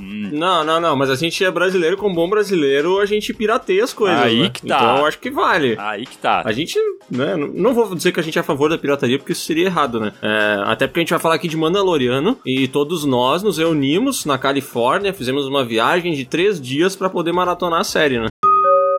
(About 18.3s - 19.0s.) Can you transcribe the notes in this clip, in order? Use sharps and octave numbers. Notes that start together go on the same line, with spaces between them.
G4 D#6
C#5